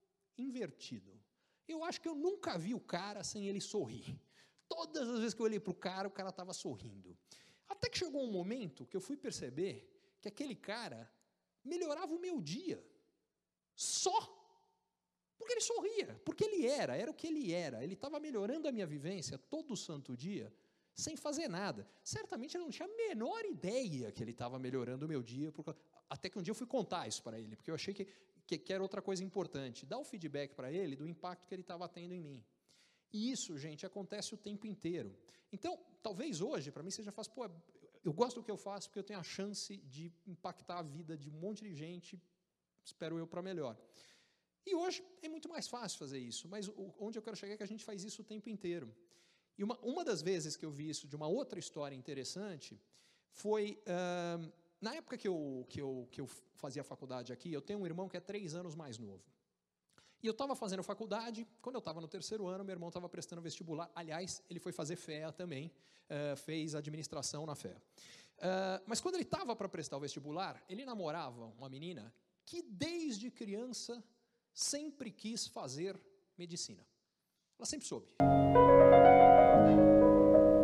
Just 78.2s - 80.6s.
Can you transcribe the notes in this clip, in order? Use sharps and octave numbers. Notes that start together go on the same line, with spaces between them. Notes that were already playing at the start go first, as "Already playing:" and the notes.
Already playing: F#2 C#3 D#5 F5
B4
C#5
D#5
F5
F#5
F5
D#5
C#5
G#2 D#3 D#5
C#5
B4
C#5
D#5